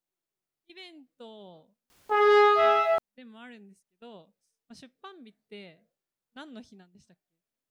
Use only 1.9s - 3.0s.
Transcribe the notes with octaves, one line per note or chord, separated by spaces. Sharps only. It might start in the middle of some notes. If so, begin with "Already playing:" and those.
G#4
E5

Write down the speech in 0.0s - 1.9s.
イベント